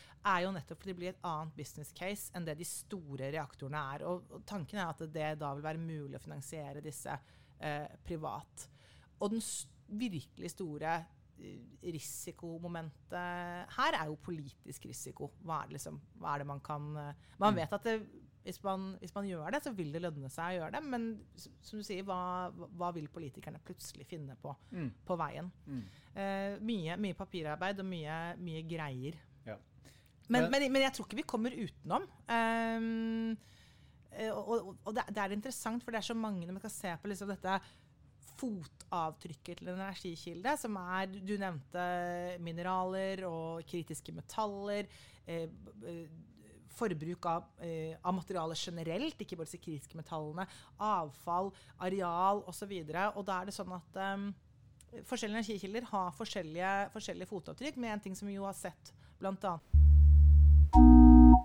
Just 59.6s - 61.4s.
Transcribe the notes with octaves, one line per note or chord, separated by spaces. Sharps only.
D2
A#1 B3 D#4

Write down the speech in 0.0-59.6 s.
er jo nettopp fordi det blir et annet business case enn det de store reaktorene er. Og, og tanken er at det da vil være mulig å finansiere disse eh, privat. Og den virkelig store eh, risikomomentet her er jo politisk risiko. Hva er det, liksom, hva er det man kan eh, Man vet at det, hvis, man, hvis, man, gjør det, så vil det lønne seg å gjøre det. Men som du sier, hva, hva vil politikerne plutselig finne på mm. på veien? Mm. Eh, mye, mye, papirarbeid og mye, mye greier. Ja. Men, men, men, jeg tror ikke vi kommer utenom. Um, og, og, og det, det, er interessant, for det er så mange når man kan se på liksom dette fotavtrykket til en energikilde, som er Du nevnte mineraler og kritiske metaller. Eh, eh, forbruk av, eh, av materialer generelt, ikke bare disse kritiske metallene. Avfall, areal osv. Og, så og da er det sånn at eh, forskjellige energikilder har forskjellige, forskjellige, fotavtrykk. Med en ting som vi jo har sett bl.a.